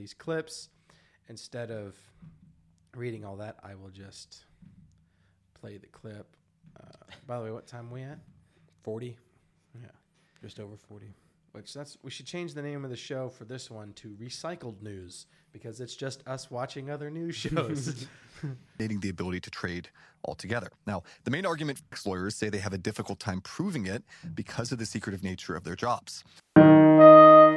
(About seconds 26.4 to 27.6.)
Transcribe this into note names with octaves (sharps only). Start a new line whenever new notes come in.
D#3
D#5